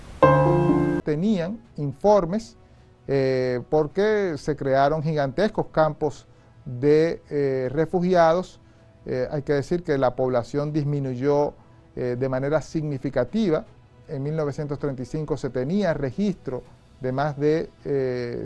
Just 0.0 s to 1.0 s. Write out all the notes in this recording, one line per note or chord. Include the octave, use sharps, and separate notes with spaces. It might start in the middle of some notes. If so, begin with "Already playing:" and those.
D2 C5
F3
D3